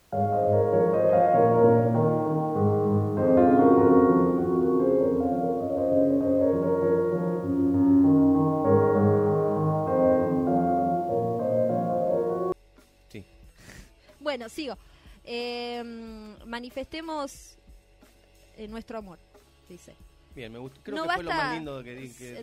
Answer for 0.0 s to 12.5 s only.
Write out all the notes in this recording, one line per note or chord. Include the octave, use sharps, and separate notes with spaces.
G#2 C#5 F5
C5 D#5
G#2
A#4 C#5
F3 A#4 C#5
C5 D#5
F3 D#5
C#5 F5
A#2 A#4 C#5
A#4 C#5
A#2
D#3
D#3
G#2
G#2
F2 C5 D#5
F4
C#3
F#4 A#4
F2 F#4 A#4
F3
F2 F#4
F#4 A#4
C#3
G#4 C5
F2 A#4 C#5
C#5 F5
F3
A#4 C#5
F#2 D#5
C#5
C5 D#5
C#3
C#5
F#2 C5 D#5
A#4 C#5
F3
A#4 C#5
F3 A#4 C#5
F3
F#2
F#2
D#3
D#3
G#2 A#4 C#5
G#2
D#3
D#3
F2 C5 D#5
F2
F3 C#5 F5
F3
A#2 A#4 C#5
A#2 C5 D#5
F3 C#5 F5
C5 D#5
F3
A#4 C#5
F#4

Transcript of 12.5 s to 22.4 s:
Bueno, sigo. Eh, manifestemos eh, nuestro amor, dice. Bien, me gustó. Creo No que fue lo basta más lindo que dije.